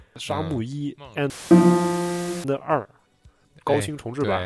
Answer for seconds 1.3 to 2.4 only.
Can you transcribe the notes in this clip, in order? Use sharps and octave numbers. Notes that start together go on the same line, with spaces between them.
F3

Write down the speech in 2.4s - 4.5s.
and 二》高清重置版。